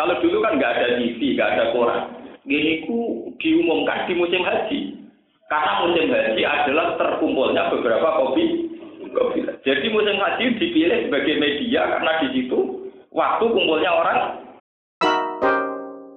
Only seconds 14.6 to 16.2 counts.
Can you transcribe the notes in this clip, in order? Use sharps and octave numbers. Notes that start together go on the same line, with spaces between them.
D#4 F#4 A#4 E5 B5 E6
C#4 G4 A#4 C5 D#5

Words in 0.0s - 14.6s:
Kalau dulu kan nggak ada TV, nggak ada koran. Gini ku diumumkan di musim haji. Karena musim haji adalah terkumpulnya beberapa kopi. Jadi musim haji dipilih sebagai media karena di situ waktu kumpulnya orang